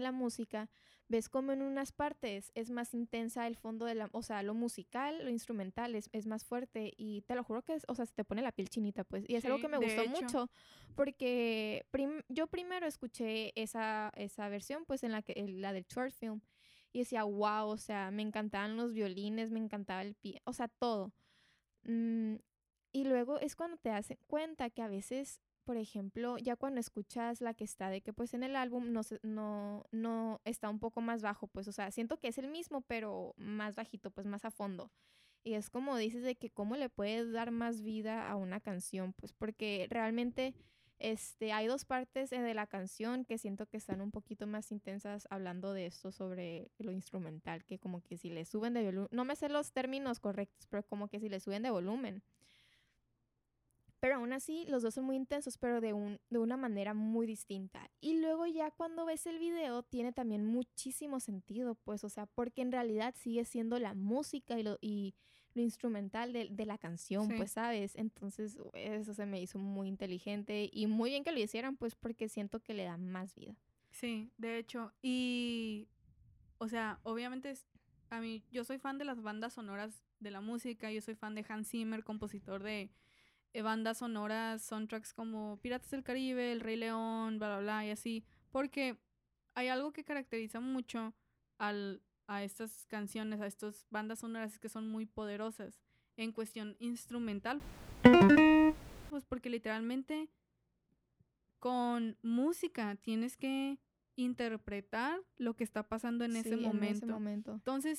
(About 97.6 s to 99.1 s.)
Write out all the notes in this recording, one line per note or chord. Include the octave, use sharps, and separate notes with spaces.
B3
F4
G3
D4
D#4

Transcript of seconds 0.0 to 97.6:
la música, ves como en unas partes es más intensa el fondo de la, o sea, lo musical, lo instrumental es, es más fuerte y te lo juro que es, o sea, se te pone la piel chinita, pues, y es algo que me gustó hecho. mucho porque prim- yo primero escuché esa, esa versión, pues, en la que, en la del short film y decía, wow, o sea, me encantaban los violines, me encantaba el pie, o sea, todo. Mm, y luego es cuando te das cuenta que a veces, por ejemplo, ya cuando escuchas la que está de que pues en el álbum no, no, no está un poco más bajo, pues, o sea, siento que es el mismo, pero más bajito, pues más a fondo. Y es como dices de que cómo le puedes dar más vida a una canción, pues porque realmente este, hay dos partes eh, de la canción que siento que están un poquito más intensas hablando de esto sobre lo instrumental, que como que si le suben de volumen, no me sé los términos correctos, pero como que si le suben de volumen. Pero aún así, los dos son muy intensos, pero de, un, de una manera muy distinta. Y luego ya cuando ves el video, tiene también muchísimo sentido, pues, o sea, porque en realidad sigue siendo la música y lo, y lo instrumental de, de la canción, Sí. pues, ¿sabes? Entonces, eso se me hizo muy inteligente y muy bien que lo hicieran, pues, porque siento que le da más vida. Sí, de hecho. Y, o sea, obviamente a mí, yo soy fan de las bandas sonoras de la música, yo soy fan de Hans Zimmer, compositor de eh, bandas sonoras, soundtracks como Piratas del Caribe, El Rey León, bla, bla, bla, y así, porque hay algo que caracteriza mucho al, a estas canciones, a estas bandas sonoras, que son muy poderosas en cuestión instrumental,